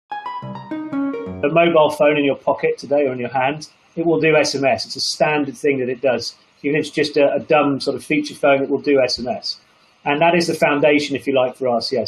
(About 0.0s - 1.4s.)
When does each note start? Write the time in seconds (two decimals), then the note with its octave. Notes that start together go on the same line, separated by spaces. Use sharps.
0.12 G#5
0.26 B5
0.42 C2
0.55 A#5
0.71 D#4
0.93 C#4
1.13 A#4
1.26 F#2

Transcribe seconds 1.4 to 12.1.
a mobile phone in your pocket today or in your hand, it will do SMS. It's a standard thing that it does. Even if it's just a, a dumb sort of feature phone, it will do SMS. And that is the foundation, if you like, for RCS.